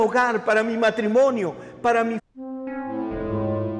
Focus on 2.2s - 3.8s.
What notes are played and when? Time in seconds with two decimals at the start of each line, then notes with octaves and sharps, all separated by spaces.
2.35 C4
2.67 C#4
2.84 A2
3.11 F1 G#3
3.30 G#2 F4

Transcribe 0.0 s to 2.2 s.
hogar, para mi matrimonio, para mi